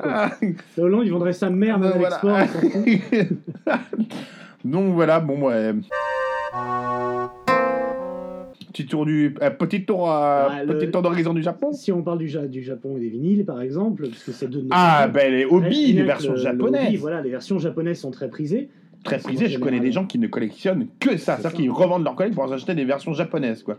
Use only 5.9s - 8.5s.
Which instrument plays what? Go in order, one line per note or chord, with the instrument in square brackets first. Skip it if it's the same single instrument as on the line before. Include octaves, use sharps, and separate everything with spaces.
[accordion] C5 D5 A#5
B2 F#4
[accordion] E3 A#3 [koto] C4
[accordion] F#3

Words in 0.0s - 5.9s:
Quoi. La Hollande, ils vendraient sa mère même à Voilà. l'export. s'en foutent. Donc voilà, bon, ouais,